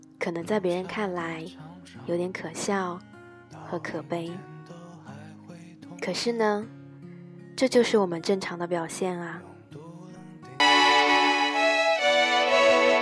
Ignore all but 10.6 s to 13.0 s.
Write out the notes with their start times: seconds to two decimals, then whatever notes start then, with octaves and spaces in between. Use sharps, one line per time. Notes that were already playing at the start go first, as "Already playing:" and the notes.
Already playing: D4 F#4 A4 G#5 B5
11.08 G#5 B5
11.55 E5 G#5
12.01 B3 E4 A4 D5 F#5
12.48 C#5 E5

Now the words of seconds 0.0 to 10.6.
可能在别人看来有点可笑和可悲。可是呢，这就是我们正常的表现啊。